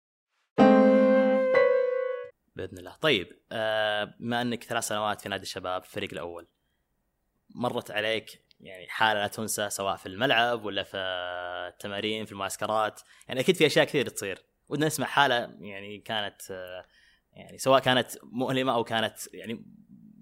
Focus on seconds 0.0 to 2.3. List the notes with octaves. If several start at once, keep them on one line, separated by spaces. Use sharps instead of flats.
G#3 A3 C4 C5
B4 C#5 B6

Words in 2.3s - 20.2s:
بإذن الله. طيب آه، بما أنك ثلاث سنوات في نادي الشباب الفريق الأول مرت عليك يعني حالة لا تنسى سواء في الملعب ولا في التمارين في المعسكرات. يعني أكيد في أشياء كثير تصير. ودنا نسمع حالة يعني كانت آه، يعني سواء كانت مؤلمة أو كانت يعني